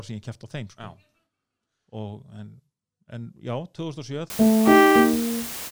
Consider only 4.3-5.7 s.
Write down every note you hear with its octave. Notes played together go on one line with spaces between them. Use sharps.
A3
D#4 G4
A#3